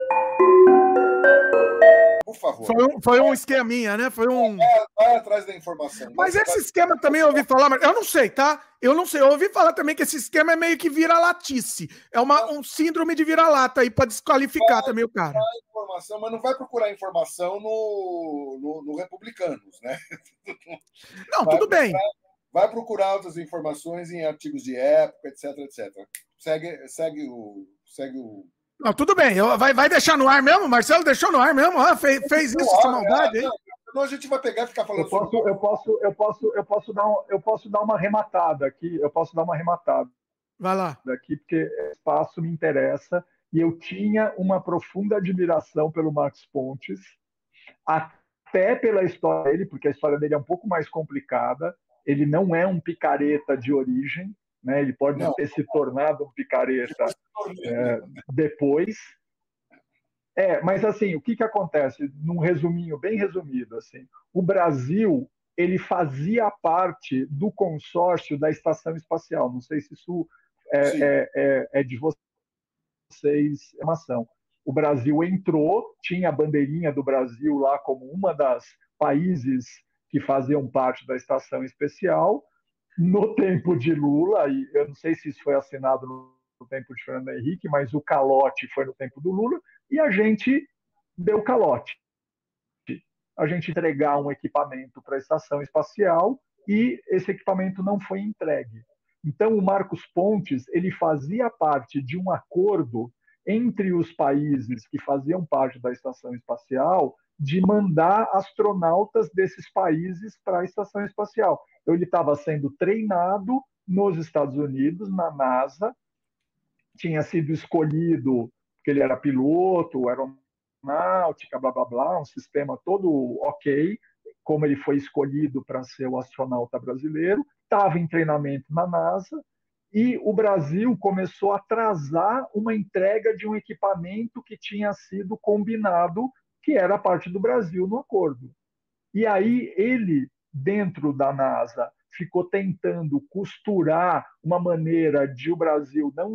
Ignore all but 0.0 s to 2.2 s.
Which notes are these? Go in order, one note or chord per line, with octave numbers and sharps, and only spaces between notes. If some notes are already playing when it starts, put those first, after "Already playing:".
Already playing: C5
A5
F#4
C#4
B4
C#5
A#4
E5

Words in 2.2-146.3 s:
Por favor. Foi um, foi um esqueminha, né? Foi um. Vai, vai atrás da informação. Mas esse vai... esquema também eu ouvi falar, mas eu não sei, tá? Eu não sei. Eu ouvi falar também que esse esquema é meio que vira-latice. É uma, um síndrome de vira-lata aí para desqualificar vai também o cara. Informação, mas não vai procurar informação no, no, no Republicanos, né? Não, tudo bem. Vai procurar outras informações em artigos de época, etc, etc segue, segue o. Segue o... Não, tudo bem. Vai, vai deixar no ar mesmo? Marcelo deixou no ar mesmo? Ah, fez, fez isso, essa maldade aí. Não, a gente vai pegar e ficar falando eu posso, sobre... eu posso, eu posso, eu posso dar, um, eu posso dar uma arrematada aqui. Eu posso dar uma arrematada. Vai lá. Daqui porque espaço me interessa e eu tinha uma profunda admiração pelo Marcos Pontes, até pela história dele, porque a história dele é um pouco mais complicada. Ele não é um picareta de origem, né? Ele pode não. ter se tornado um picareta é, depois. É, mas assim, o que, que acontece? Num resuminho, bem resumido, assim, o Brasil ele fazia parte do consórcio da Estação Espacial. Não sei se isso é, é, é, é de vocês informação. O Brasil entrou, tinha a bandeirinha do Brasil lá como uma das países que faziam parte da estação especial, no tempo de Lula, e eu não sei se isso foi assinado no tempo de Fernando Henrique, mas o calote foi no tempo do Lula, e a gente deu calote. A gente entregar um equipamento para a estação espacial e esse equipamento não foi entregue. Então, o Marcos Pontes ele fazia parte de um acordo entre os países que faziam parte da estação espacial de mandar astronautas desses países para a estação espacial. Então, ele estava sendo treinado nos Estados Unidos, na NASA, tinha sido escolhido, porque ele era piloto, aeronáutica, blá blá blá, um sistema todo ok, como ele foi escolhido para ser o astronauta brasileiro, estava em treinamento na NASA, e o Brasil começou a atrasar uma entrega de um equipamento que tinha sido combinado, que era parte do Brasil no acordo. E aí ele dentro da NASA ficou tentando costurar uma maneira de o Brasil não